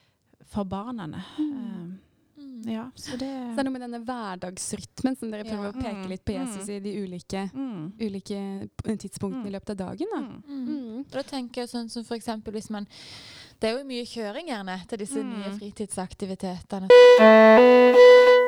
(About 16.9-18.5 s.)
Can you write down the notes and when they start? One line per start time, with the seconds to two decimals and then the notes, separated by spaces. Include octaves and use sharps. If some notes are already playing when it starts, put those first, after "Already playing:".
Already playing: B4
17.21 A3
17.58 B3
17.96 B4